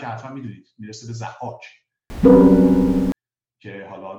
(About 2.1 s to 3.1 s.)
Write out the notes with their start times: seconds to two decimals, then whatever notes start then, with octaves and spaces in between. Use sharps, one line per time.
2.23 F#3 G3 C4 C#4 A#4 B4